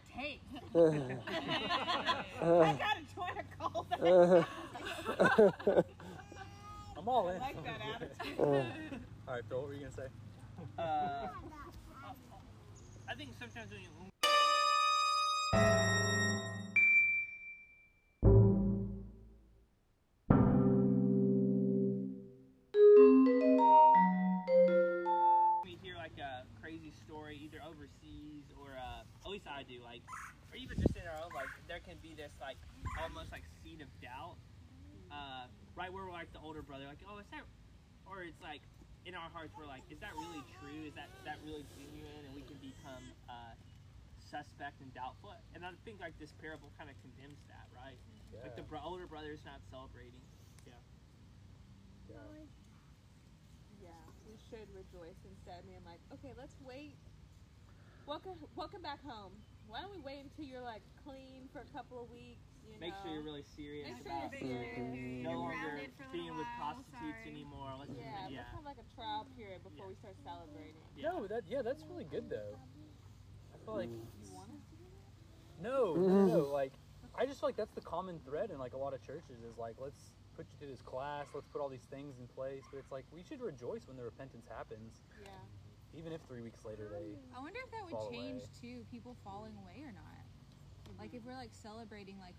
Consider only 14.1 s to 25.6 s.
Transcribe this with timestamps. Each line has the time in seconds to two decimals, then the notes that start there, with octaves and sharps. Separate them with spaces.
14.23 D5 D#6
15.53 G#2 F#3 G#3 E5 A#6
16.76 D7
18.23 A1 A2 G3
20.30 C3 G3 B3
22.74 G#4
22.97 C4
23.26 B4
23.41 D#5
23.58 A#5
23.95 F#3
24.48 C5
24.68 F4
25.06 A5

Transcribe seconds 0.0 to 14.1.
takes. I gotta join a cult. I'm all in. I like that attitude. All right, Phil, what were you gonna say? uh, I think sometimes when, when